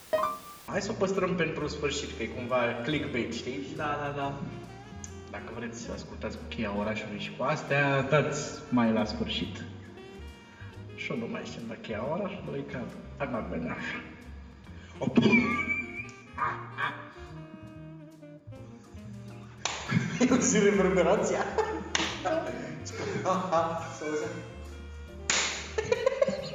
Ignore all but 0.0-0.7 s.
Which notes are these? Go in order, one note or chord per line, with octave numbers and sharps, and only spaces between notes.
D#5
C6
D6